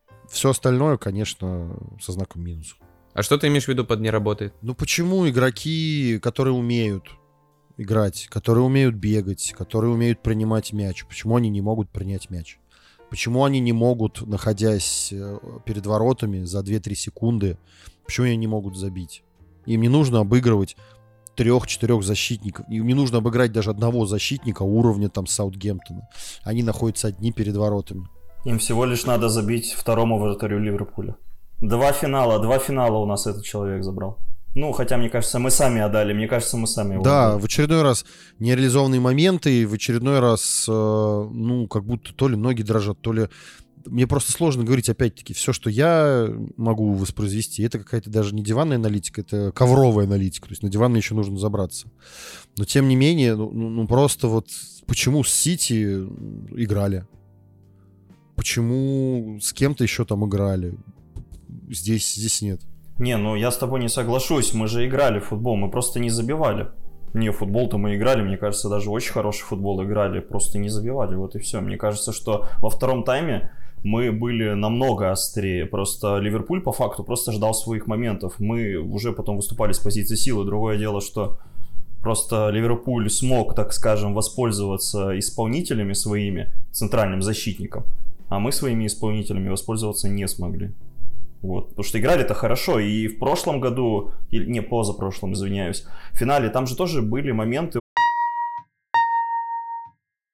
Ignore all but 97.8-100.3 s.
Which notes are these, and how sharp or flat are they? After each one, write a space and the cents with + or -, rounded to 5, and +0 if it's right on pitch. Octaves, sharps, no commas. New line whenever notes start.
A#5 +35
A#5 -10